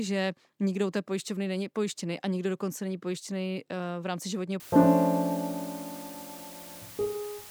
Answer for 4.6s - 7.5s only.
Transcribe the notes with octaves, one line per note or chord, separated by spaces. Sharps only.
F3 A3 C#4 D4
G#4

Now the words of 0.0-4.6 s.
že nikdo u té pojišťovny není pojištěný a nikdo dokonce není pojištěný uh, v rámci životního